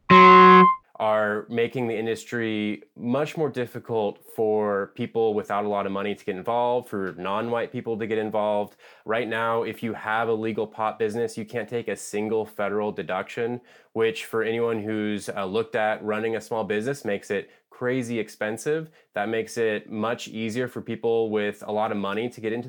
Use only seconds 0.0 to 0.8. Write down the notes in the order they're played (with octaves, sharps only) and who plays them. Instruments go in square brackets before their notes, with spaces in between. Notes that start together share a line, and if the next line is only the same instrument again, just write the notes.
[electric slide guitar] F#3 [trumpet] C6